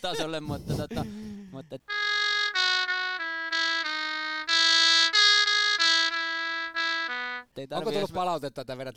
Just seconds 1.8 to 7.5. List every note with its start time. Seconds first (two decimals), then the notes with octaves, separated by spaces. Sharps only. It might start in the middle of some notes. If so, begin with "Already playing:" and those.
1.90 G#4
2.55 F#4
2.87 F#4
3.19 E4
3.52 E4
3.84 D#4
4.49 E4
5.13 G#4
5.46 G#4
5.79 E4
6.11 E4
6.75 E4
7.09 B3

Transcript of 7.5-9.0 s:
ei Onko tullut palautetta, että vedät